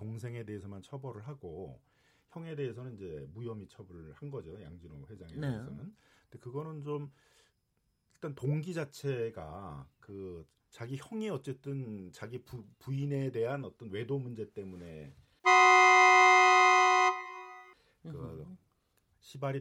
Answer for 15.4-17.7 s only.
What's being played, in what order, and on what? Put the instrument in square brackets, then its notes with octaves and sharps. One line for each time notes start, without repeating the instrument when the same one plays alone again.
[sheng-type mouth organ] F#4 B5 C6 D#6